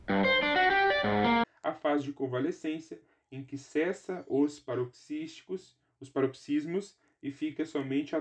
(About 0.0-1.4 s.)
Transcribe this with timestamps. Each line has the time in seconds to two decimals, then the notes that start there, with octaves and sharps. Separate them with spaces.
0.09 G2
0.24 C5
0.42 D4
0.56 F#4
0.70 G4
0.90 D5
1.04 G#2
1.24 A#3